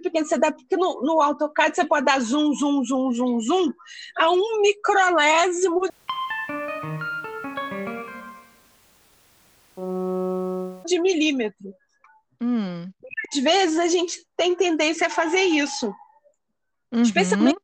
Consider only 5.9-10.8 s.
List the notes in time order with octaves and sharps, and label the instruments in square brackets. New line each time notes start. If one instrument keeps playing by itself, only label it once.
[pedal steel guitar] C6
A5
D4
D#5
D#3
F6
A4
C#4
C#5
G3
A#3
C5
[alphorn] F#3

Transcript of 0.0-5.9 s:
pequena. Você dá, porque no, no AutoCAD você pode dar zoom, zoom, zoom, zoom, zoom a um microlésimo